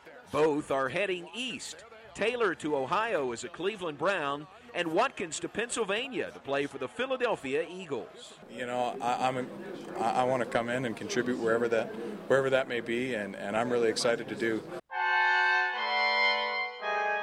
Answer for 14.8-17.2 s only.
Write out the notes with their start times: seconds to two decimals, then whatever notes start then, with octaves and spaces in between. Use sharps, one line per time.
14.92 F#4 C5 F#5 G#5 A5
15.75 A3 B4 D5 F#5 C6
16.81 G3 A3 G#4 D#5 G5 G#5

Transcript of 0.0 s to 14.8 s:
Both are heading east. Taylor to Ohio as a Cleveland Brown, and Watkins to Pennsylvania to play for the Philadelphia Eagles. You know, I, I'm I want to come in and contribute wherever that wherever that may be, and, and I'm really excited to do